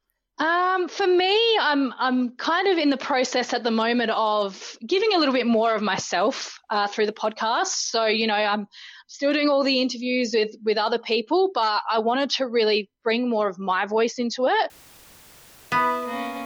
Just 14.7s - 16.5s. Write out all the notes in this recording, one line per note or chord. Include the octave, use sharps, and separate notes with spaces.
B3 E4 B4
A#3 C#4